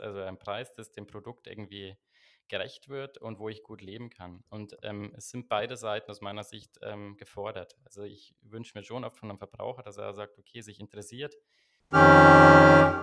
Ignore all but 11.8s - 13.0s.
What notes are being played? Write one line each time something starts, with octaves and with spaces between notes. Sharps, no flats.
F2 D#3 C#4 G4 F6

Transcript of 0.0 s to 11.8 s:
also ein Preis, das dem Produkt irgendwie gerecht wird und wo ich gut leben kann. Und ähm, es sind beide Seiten aus meiner Sicht ähm, gefordert. Also ich wünsche mir schon oft von einem Verbraucher, dass er sagt, okay, sich interessiert,